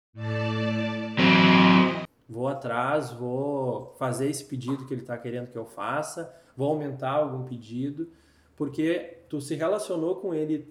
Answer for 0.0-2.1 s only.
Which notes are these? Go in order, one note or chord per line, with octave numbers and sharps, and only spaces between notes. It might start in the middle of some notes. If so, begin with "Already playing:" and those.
A2 D5 A5
E3 F#3 C4 D#5